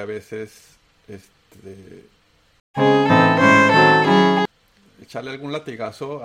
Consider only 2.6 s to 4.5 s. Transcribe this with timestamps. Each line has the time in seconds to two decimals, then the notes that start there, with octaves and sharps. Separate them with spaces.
2.76 C#3 G#3 C4 G#4
3.09 A2 E3 C4 D#4 A4
3.41 A2 G#3 C#4 E4 C5
3.73 D#3 F#3 C4 A4
4.06 F#3 C#4 E4 G#4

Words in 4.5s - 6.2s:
echarle algún latigazo